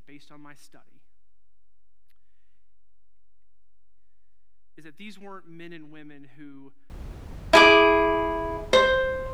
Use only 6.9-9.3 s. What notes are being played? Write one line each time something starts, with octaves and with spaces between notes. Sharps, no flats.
E4 G#4 D6
C5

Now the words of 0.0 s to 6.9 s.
based on my study, is that these weren't men and women who